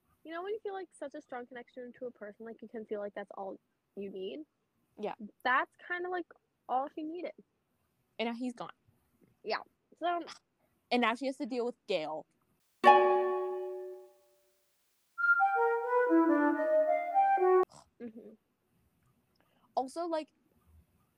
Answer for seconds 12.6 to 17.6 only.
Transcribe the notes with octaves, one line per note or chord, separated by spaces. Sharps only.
F#4 D5 G#5
F6
G5
A#4
B4
E4
D4
D#5
F5
G5
F#4